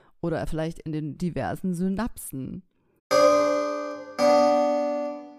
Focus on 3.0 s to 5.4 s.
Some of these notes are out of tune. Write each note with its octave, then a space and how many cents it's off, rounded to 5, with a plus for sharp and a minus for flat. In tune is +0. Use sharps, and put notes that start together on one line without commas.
D4 +0 G#4 -15 C5 -15
B3 +0 D4 -10